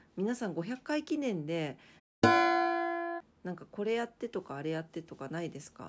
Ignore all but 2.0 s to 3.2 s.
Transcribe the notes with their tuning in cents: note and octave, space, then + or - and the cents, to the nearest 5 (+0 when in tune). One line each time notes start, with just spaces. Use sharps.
F4 -40 F#5 +0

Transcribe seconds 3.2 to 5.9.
なんかこれやってとかあれやってとかないですか？